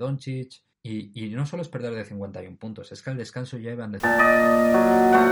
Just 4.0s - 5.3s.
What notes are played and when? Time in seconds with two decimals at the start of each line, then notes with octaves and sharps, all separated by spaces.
4.03 A#2 A5
4.18 D5 D#5
4.74 F#3
5.12 A3 C5 F#5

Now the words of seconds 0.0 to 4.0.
Doncic. Y, no solo es perder de 51 puntos, es que al descanso ya iban de